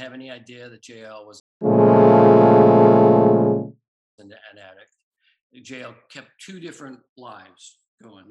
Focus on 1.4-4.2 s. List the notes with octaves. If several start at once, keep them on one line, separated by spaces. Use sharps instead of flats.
A#2 C#3 F3 G#3 A3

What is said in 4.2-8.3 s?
an, an addict. JL kept two different lives going.